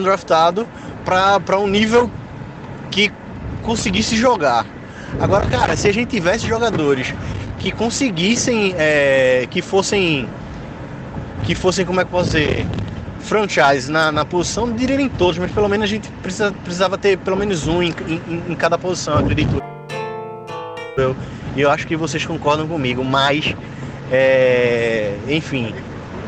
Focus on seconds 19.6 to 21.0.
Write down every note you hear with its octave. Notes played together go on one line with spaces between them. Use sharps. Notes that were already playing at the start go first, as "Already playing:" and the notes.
Already playing: D3 G3 A#3 F4
A#2 F3 A3 A4
A2 E3 A3
A#4